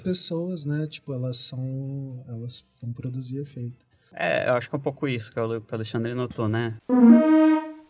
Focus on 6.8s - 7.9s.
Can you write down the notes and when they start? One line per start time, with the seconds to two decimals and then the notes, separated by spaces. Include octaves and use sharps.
6.89 B3
6.99 A#3
7.09 D#4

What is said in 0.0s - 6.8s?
pessoas, né? Tipo, elas são... Elas vão produzir efeito. É, eu acho que é um pouco isso que o Alexandre notou, né?